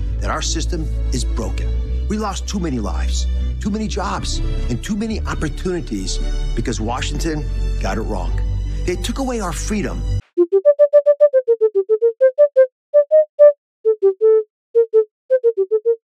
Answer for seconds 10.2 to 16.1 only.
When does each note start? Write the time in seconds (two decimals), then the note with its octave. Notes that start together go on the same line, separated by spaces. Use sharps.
10.37 F4
10.52 G4
10.65 D5
10.79 D5
10.93 D5
11.06 D5
11.20 D5
11.33 C5
11.47 A#4
11.61 A4
11.75 G4
11.89 A4
12.01 A#4
12.21 C5
12.38 D5
12.56 C5
12.94 D5
13.11 D#5
13.39 D5
13.85 A4
14.02 G4
14.21 A4
14.75 A#4
14.93 A4
15.30 C5
15.44 A#4
15.57 G4
15.71 A4
15.85 A#4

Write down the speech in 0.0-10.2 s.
that our system is broken. We lost too many lives, too many jobs, and too many opportunities because Washington got it wrong. They took away our freedom